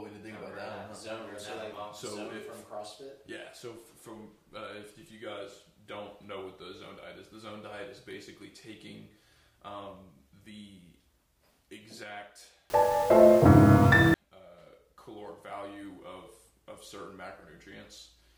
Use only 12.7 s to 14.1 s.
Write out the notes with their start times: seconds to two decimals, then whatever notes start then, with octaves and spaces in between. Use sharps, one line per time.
12.74 B4 D5 G#5 A5
13.10 A3 F4 C5 D#5 E5
13.42 F1 C#2 G#2
13.92 E3 A6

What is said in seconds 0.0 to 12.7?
We didn't think about that. huh? Zone, Remember so like one. So zone from CrossFit. Yeah, so f- from uh, if, if you guys don't know what the zone diet is, the zone diet is basically taking um, the exact